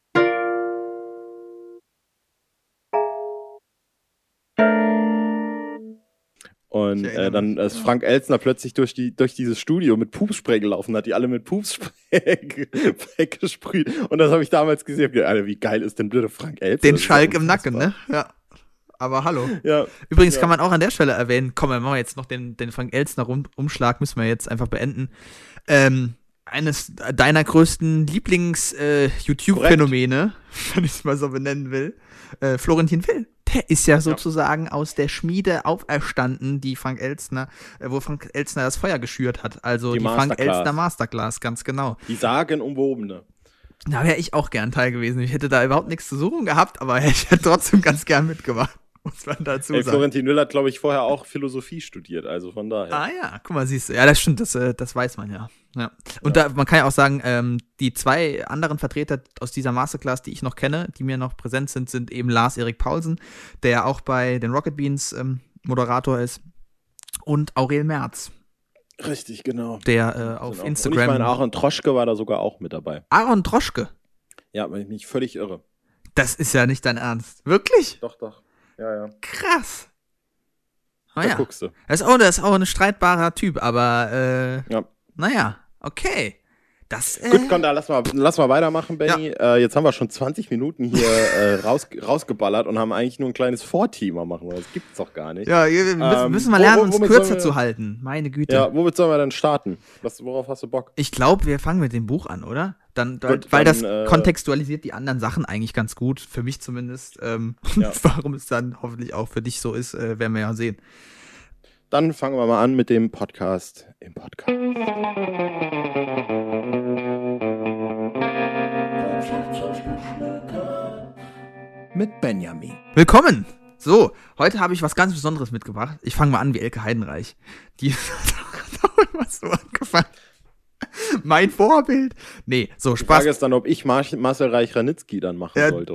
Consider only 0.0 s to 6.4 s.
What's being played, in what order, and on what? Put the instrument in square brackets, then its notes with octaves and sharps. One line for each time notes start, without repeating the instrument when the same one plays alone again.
[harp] F4 A#4 D5
[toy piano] G#4 D5 E5 F5 G#5 A#5
[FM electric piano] A3 [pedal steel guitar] D4 A#4 F5 [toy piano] B4 C#5 E5